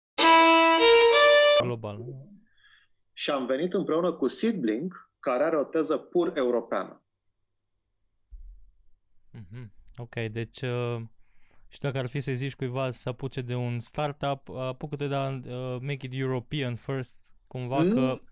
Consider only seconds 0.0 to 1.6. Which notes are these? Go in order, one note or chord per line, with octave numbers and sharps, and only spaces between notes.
E4
A#4
D5